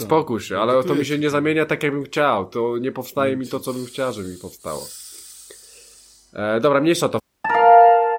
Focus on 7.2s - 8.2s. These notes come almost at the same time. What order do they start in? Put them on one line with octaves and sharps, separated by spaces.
A5 A#4 F5